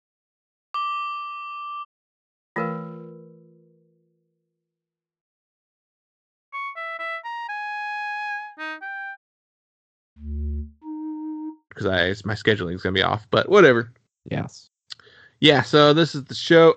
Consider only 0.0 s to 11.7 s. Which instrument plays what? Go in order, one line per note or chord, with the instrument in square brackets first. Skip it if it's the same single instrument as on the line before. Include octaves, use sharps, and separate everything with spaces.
[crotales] D6 G7
[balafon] E3 A3 F5 [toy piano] F4 A#4 B4
[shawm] C#6
E5
E5
A#5
G#5
D#4
G5
[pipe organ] D2
D#4